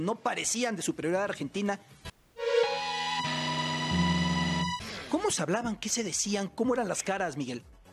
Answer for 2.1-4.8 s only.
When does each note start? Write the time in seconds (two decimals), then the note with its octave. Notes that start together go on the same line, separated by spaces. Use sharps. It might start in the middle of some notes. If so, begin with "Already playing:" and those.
2.35 A#4 B4 C#5
2.64 E2 G#5 B5
3.24 D#3 B3
3.91 E2 F3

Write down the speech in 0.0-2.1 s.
no parecían de superioridad argentina,